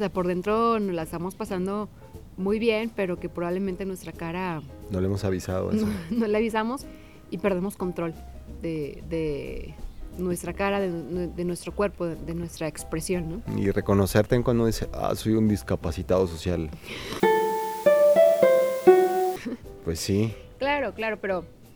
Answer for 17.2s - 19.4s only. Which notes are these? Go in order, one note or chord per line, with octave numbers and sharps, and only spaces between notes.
A4
D5
E5
C5
F#4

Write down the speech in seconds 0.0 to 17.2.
sea, por dentro nos la estamos pasando muy bien, pero que probablemente nuestra cara No le hemos avisado eso. no, no le avisamos y perdemos control de, de nuestra cara, de, de nuestro cuerpo, de, de nuestra expresión, ¿no? Y reconocerte en cuando dice, ah, soy un discapacitado social.